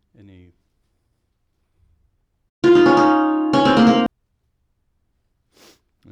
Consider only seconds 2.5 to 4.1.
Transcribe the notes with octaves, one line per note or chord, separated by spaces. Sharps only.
F4
D#4
C#4
D#4
C#4
C4
A#3
A#3